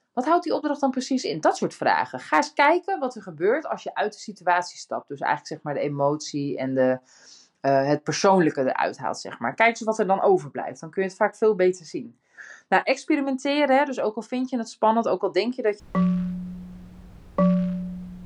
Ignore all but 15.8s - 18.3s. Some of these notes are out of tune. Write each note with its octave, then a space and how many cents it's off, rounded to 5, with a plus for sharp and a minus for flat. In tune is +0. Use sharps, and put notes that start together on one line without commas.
F#3 -45
F#3 -45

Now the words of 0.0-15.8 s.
Wat houdt die opdracht dan precies in? Dat soort vragen. Ga eens kijken wat er gebeurt als je uit de situatie stapt. Dus eigenlijk zeg maar de emotie en de, uh, het persoonlijke eruit haalt, zeg maar. Kijk eens wat er dan overblijft. Dan kun je het vaak veel beter zien. Nou, experimenteren, hè, dus ook al vind je het spannend, ook al denk je dat